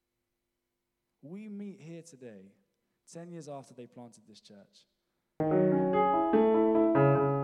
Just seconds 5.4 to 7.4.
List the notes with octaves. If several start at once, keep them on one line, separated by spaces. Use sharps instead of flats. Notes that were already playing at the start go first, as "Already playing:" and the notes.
Already playing: D#3
F#3
C#4
G#4
E4
A3
E4
E4
C#3
C#3